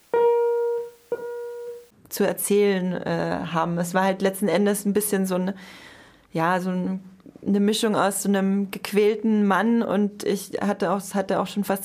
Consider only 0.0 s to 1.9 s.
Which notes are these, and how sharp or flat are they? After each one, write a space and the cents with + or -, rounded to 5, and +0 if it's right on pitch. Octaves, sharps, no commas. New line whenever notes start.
A#4 +20
A#4 +40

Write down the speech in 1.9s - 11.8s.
zu erzählen äh, haben. Es war halt letzten Endes ein bisschen so ein ja, so ein, eine Mischung aus so einem gequälten Mann und ich hatte auch, hatte auch schon fast